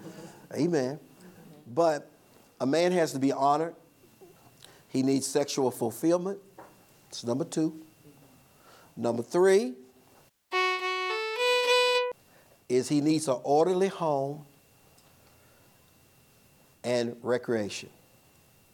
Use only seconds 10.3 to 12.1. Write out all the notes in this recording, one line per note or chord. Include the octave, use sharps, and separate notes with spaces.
F#4
F#4
A4
B4
B4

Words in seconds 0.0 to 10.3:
Amen. But a man has to be honored. He needs sexual fulfillment. It's number two. Number three